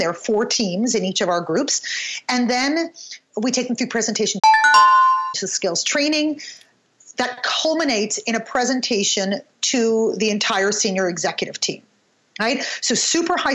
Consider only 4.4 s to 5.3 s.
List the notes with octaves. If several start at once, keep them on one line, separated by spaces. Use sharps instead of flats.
A5
A6
F#6
C6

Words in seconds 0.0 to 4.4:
There are four teams in each of our groups. And then we take them through presentation